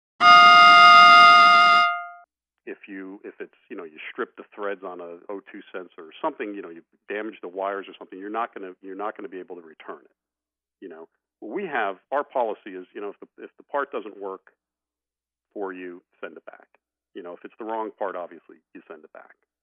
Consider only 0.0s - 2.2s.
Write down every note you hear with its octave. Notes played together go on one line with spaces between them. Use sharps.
F5 D#6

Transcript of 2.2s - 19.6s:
if you if it's you know you strip the threads on a O2 sensor or something, you know you damage the wires or something, you're not going to you're not going to be able to return it. You know, we have our policy is, you know, if the if the part doesn't work for you, send it back. You know, if it's the wrong part, obviously you send it back.